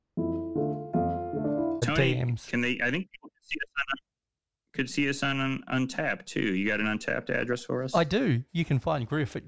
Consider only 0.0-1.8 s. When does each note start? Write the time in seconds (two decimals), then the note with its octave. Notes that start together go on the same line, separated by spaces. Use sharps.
0.17 F2 E4
0.55 D3 A3 F4
0.93 F2 F4
1.33 D3 A3
1.44 D4
1.57 E4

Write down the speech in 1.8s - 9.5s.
Tony, DMs. can they? I think people could see us on could see us on un, Untappd too. You got an Untappd address for us? I do. You can find Griff at